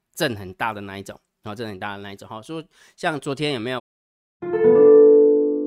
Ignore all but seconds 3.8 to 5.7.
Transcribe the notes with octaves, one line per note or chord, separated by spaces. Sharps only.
F4
A4
B3
D4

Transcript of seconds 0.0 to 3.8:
震很大的那一种。然后这很大的那一种哈，说像昨天有没有？